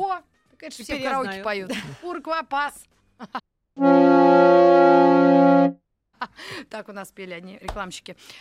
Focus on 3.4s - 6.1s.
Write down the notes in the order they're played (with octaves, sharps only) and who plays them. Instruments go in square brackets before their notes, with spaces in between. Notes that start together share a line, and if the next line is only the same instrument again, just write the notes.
[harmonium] F3 C#4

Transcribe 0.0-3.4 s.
О, так это же все караоке поют. Пурквапас.